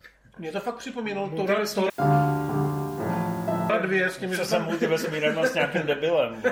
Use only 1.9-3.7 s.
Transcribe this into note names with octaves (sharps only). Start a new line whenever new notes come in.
D2 D3 G3 F5
D2 D3 G3
A1 A2 F3
A2 F3 E5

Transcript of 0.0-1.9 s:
Mě to fakt připomínalo Tora, Multivesmírem.